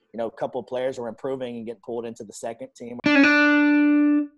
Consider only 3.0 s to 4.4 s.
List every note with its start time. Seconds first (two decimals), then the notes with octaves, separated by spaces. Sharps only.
3.06 D4
3.15 C#4
3.23 D4